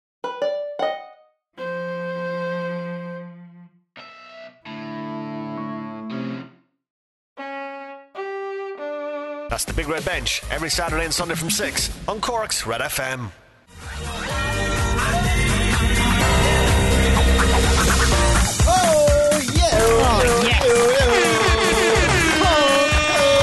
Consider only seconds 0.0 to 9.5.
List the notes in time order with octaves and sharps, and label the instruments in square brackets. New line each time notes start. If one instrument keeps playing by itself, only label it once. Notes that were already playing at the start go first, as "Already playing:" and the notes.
[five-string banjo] B4
D5
D#5 F#5
[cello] F3 [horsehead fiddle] C5
[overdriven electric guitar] B1 E5
[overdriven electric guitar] A2 [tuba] D3 [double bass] E4
[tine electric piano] A3 C#6
[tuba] C3 [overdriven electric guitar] F3 C#4
[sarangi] C#4
G4
D4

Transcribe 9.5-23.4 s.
That's the Big Red Bench every Saturday and Sunday from 6 on Cork's Red FM. Oh, yeah. Oh, yes. Oh,